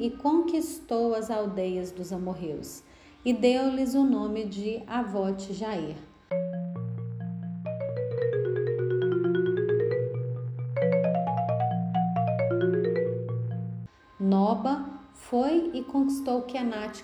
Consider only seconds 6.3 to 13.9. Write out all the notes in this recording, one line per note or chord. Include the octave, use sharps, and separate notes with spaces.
F3 C#5
F3
A#2
A#2
F3
F3
A#2 D#5
C#5
A#2
B4
B2 A#4
B4
A#4
B2 G#4
F#4
B2 G#4
A#4
B2 F#4
F#4
F3 F#4
F4
F3 F4
F#4
A#2 F#4
G#4
A#2 G#4
A#4
B2 B4
B2
B2
B2
C#5
F3 B4
C#5
F3 D#5
F5
A#2 G#5
F5
A#2 D#5
F#5
F3
F3 F#5
A#2 F5
D#5
A#2 C#5
F4
F3 F#4
G#4
F3 A#4
B4
A#2
A#2
F3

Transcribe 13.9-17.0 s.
Noba foi e conquistou Kenat